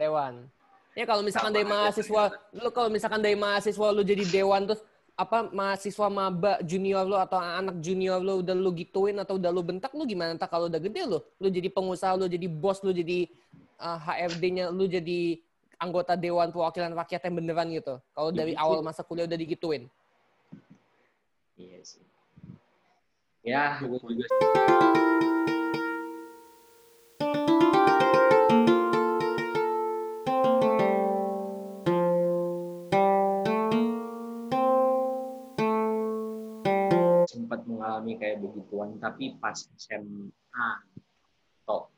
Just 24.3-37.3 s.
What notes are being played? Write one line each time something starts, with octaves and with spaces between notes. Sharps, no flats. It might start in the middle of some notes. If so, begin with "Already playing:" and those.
Already playing: C5
A4
G4
F4
E4
A#4
A#4
A#4
A#4
D4
D4
E4
F4
G4
A#4
C5
A#4
A4
A#3
F4
A4
A#4
A#4
A4
C4
A#3
A3
G3
F3
G3
A3
A#3
C4
A3
G3
F3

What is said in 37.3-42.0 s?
sempat mengalami kayak begituan, tapi pas SMA, tok